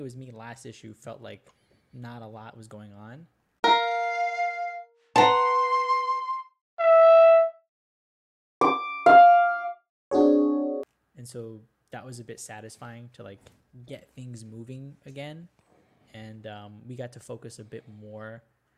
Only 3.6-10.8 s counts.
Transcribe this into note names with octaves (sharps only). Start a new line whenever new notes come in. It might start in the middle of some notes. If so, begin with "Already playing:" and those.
A#4 F5
B4 F#5 A5 A#5 C6
E5
D6
F5
C4 D4 F#4 G#4 C#5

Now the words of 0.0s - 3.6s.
was me last issue felt like not a lot was going on,